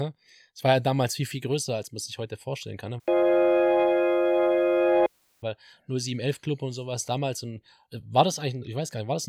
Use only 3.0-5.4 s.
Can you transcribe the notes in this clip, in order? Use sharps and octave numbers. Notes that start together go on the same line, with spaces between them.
F4 C5 D#5 G#5